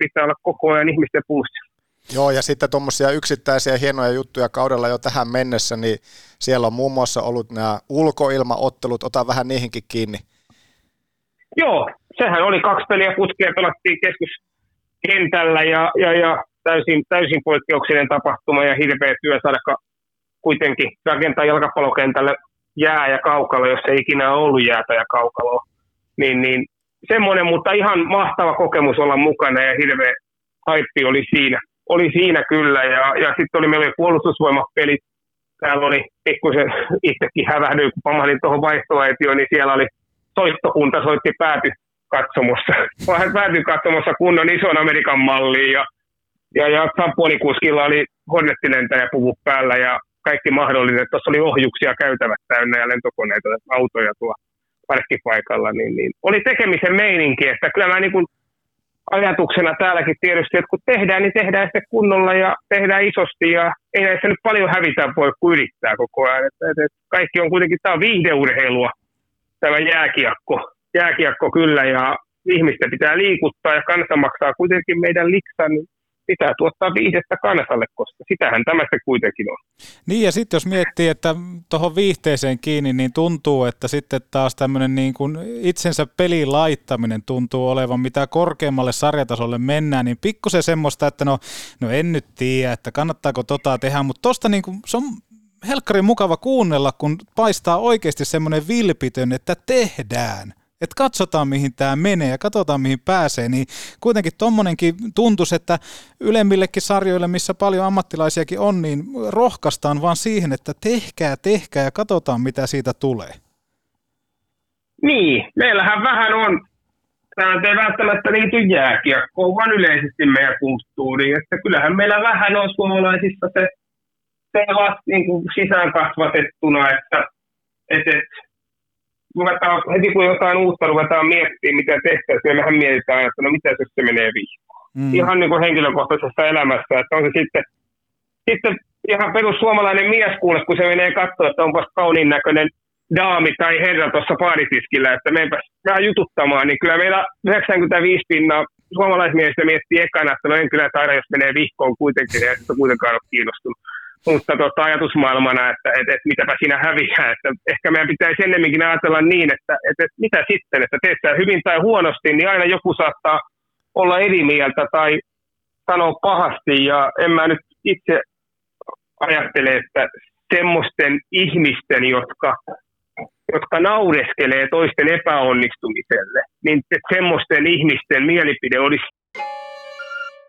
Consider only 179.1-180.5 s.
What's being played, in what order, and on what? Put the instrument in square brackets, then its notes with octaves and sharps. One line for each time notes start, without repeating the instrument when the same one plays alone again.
[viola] C#5 D5 [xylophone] G#5 C7
[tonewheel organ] F6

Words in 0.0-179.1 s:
pitää olla koko ajan ihmisten pulssilla. Joo, ja sitten tuommoisia yksittäisiä hienoja juttuja kaudella jo tähän mennessä, niin siellä on muun muassa ollut nämä ulkoilmaottelut, ota vähän niihinkin kiinni. Joo, sehän oli kaksi peliä putkea, pelattiin keskus, kentällä ja, ja, ja täysin, täysin poikkeuksellinen tapahtuma ja hirveä työ saada kuitenkin rakentaa jalkapallokentälle jää ja kaukalo, jos ei ikinä ollut jäätä ja kaukaloa. Niin, niin semmoinen, mutta ihan mahtava kokemus olla mukana ja hirveä haippi oli siinä. Oli siinä kyllä ja, ja sitten oli meillä puolustusvoimapelit. Täällä oli pikkusen itsekin hävähdyin, kun pamahdin tuohon vaihtoaitioon, niin siellä oli soittokunta soitti pääty katsomossa. Päätyi katsomassa kunnon ison Amerikan malliin ja, ja, ja Sampuonikuskilla oli hornettilentäjä puvut päällä ja kaikki mahdollinen. Tuossa oli ohjuksia käytävät täynnä ja lentokoneita, autoja tuo parkkipaikalla. Niin, niin. Oli tekemisen meininki, että kyllä mä niin ajatuksena täälläkin tietysti, että kun tehdään, niin tehdään sitten kunnolla ja tehdään isosti ja ei näissä nyt paljon hävitä voi, kuin yrittää koko ajan. Että, että kaikki on kuitenkin, tämä on viihdeurheilua, tämä jääkiekko jääkiekko kyllä ja ihmisten pitää liikuttaa ja kansa maksaa kuitenkin meidän liksan, niin pitää tuottaa viihdettä kansalle, koska sitähän tämä se kuitenkin on. Niin ja sitten jos miettii, että tuohon viihteeseen kiinni, niin tuntuu, että sitten taas tämmöinen niin kuin itsensä peliin laittaminen tuntuu olevan, mitä korkeammalle sarjatasolle mennään, niin pikkusen semmoista, että no, no en nyt tiedä, että kannattaako tota tehdä, mutta tosta niin kuin, se on helkkarin mukava kuunnella, kun paistaa oikeasti semmoinen vilpitön, että tehdään että katsotaan mihin tämä menee ja katsotaan mihin pääsee, niin kuitenkin tuommoinenkin tuntuisi, että ylemmillekin sarjoille, missä paljon ammattilaisiakin on, niin rohkaistaan vaan siihen, että tehkää, tehkää ja katsotaan mitä siitä tulee. Niin, meillähän vähän on, tämä ei välttämättä liity jääkiekkoon, vaan yleisesti meidän kulttuuriin, että kyllähän meillä vähän on suomalaisissa se, se vasta niin kuin sisään kasvatettuna, että, että, että ruvetaan, heti kun jotain uutta ruvetaan miettimään, mitä tehtäisiin, niin mehän mietitään, että no mitä jos se menee vihkoon. Mm. Ihan niin kuin henkilökohtaisessa elämässä, että on se sitten, sitten ihan perus suomalainen mies kuule, kun se menee katsoa, että onpas kauniin näköinen daami tai herra tuossa paaritiskillä, että meenpäs vähän jututtamaan, niin kyllä meillä 95 pinnaa suomalaismiestä miettii ekana, että no en kyllä taida, jos menee vihkoon kuitenkin, sitten kuitenkaan ole kiinnostunut mutta tota, ajatusmaailmana, että, että, että mitäpä siinä häviää. Että ehkä meidän pitäisi ennemminkin ajatella niin, että, että, mitä sitten, että teet hyvin tai huonosti, niin aina joku saattaa olla eri mieltä tai sanoa pahasti. Ja en mä nyt itse ajattele, että semmoisten ihmisten, jotka jotka naureskelee toisten epäonnistumiselle, niin semmoisten ihmisten mielipide olisi